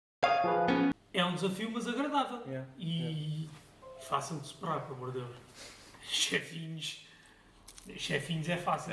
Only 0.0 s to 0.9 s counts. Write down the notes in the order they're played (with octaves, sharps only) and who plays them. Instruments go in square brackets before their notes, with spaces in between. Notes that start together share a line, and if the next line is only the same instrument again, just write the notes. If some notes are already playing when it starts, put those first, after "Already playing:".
[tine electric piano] C#5 D#6 [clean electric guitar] F5
[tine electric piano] F3 G#4 B4
[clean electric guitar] B3 C#4